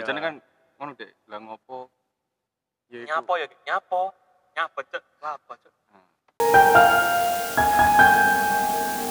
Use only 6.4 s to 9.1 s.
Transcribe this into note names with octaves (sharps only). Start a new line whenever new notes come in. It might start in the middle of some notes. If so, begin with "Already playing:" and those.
Already playing: A#4 G#5 A#5
G5 G6
F5 F6
G#5 G#6
G#5 G#6
G5 G6